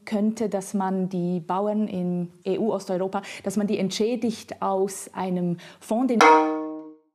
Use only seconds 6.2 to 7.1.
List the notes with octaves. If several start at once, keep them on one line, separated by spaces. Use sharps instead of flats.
D#3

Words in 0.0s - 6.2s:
könnte, dass man die Bauern in EU-Osteuropa, dass man die entschädigt aus einem Fonds, den